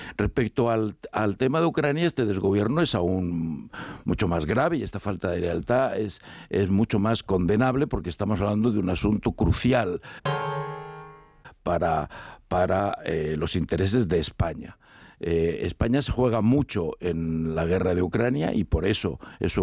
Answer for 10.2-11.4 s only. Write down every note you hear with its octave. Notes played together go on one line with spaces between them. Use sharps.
D3 D#3 G#4 A4 C#5 C6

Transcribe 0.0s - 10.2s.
Respecto al, al tema de Ucrania, este desgobierno es aún mucho más grave y esta falta de lealtad es, es mucho más condenable porque estamos hablando de un asunto crucial